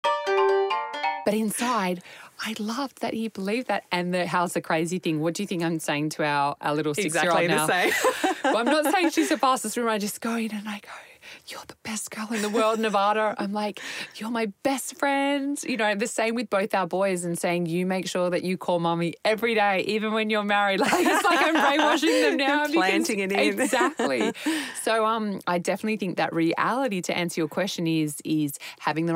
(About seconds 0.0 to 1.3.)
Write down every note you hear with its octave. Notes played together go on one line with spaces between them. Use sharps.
D5 A#5 D6
G4
A5 C6
D5
A#3 A5 C6
D4
G5 A#5